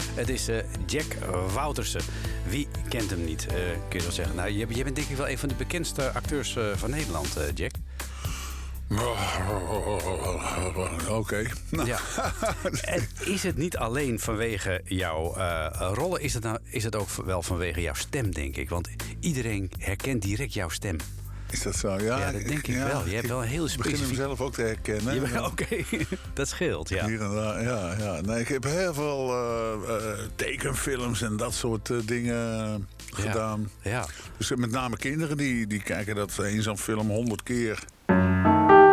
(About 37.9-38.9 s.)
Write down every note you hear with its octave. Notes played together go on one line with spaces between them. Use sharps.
F#2
D#3 A3
G4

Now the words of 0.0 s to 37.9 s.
Het is Jack Woutersen. Wie kent hem niet, kun je wel zeggen. Nou, je, bent denk ik wel een van de bekendste acteurs van Nederland, Jack. Oké. Nou, Ja. En is het niet alleen vanwege jouw rollen, is het, nou, is het ook wel vanwege jouw stem, denk ik? Want iedereen herkent direct jouw stem. Is dat zo? Ja, Ja, dat denk ik wel. Je hebt wel een heel Ik begin hem specifiek- zelf ook te herkennen. Ja. Oké, dat scheelt, ja. Hier en daar, ja, ja. Nee, ik heb heel veel eh, eh, tekenfilms en dat soort eh, dingen gedaan. Ja, Dus met name kinderen die, die kijken dat in zo'n film honderd keer.